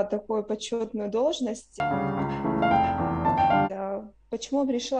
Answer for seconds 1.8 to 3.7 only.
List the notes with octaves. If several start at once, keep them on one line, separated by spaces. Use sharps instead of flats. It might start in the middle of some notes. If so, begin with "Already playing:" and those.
Already playing: D2 F5
C#3 G3
C#2
C#3 E3 A3
F5
F1 G5
E2 E3
G1 A5
G5
D3 G3 F5